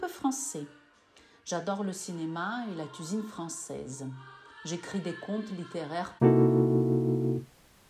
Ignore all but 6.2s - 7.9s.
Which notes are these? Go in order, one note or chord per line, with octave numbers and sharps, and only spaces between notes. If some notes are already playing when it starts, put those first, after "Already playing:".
C3 A#3 D#4 E4 F#4 A4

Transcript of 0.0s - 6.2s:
peu français. J'adore le cinéma et la cuisine française. J'écris des contes littéraires